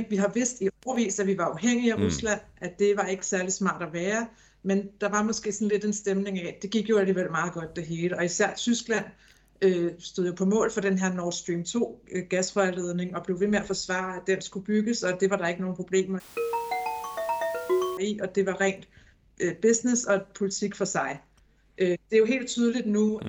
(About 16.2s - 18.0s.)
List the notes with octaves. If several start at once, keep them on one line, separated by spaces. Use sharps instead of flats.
A#4
A#5
F#5
A5
C#6
E5
A#5
E5
B4
F#4
C#6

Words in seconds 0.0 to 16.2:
Ikke? Vi har vidst i overvis, at vi var afhængige af mm. Rusland, at det var ikke særlig smart at være, men der var måske sådan lidt en stemning af, at det gik jo alligevel meget godt det hele, og især Tyskland øh, stod jo på mål for den her Nord Stream 2 øh, gasrørledning og blev ved med at forsvare, at den skulle bygges, og det var der ikke nogen problemer